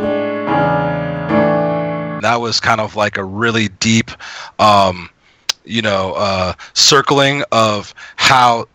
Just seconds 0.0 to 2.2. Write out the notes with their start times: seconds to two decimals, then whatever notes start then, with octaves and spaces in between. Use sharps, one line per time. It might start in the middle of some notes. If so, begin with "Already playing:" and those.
Already playing: A2 G#3 D4
0.47 E2 C#3 G#3 D4
1.28 A2 E3 A3 D4